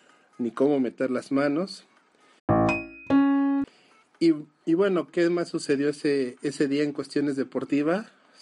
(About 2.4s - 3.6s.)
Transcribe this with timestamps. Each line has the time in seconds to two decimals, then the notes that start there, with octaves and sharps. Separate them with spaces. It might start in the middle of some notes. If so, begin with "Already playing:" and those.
2.49 A1
2.69 D#7
3.10 C#4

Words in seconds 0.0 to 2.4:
ni cómo meter las manos.